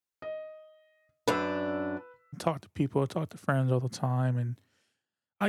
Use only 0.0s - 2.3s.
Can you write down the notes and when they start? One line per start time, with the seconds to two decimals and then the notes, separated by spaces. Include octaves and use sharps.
0.22 D#5
1.28 F#2 D4 B4 E6